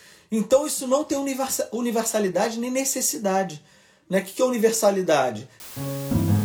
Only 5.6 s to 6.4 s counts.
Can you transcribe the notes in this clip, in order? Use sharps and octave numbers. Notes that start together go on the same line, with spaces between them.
C#3
G2 E3 A#3 C4 D#4 E4
G#2 D3 B3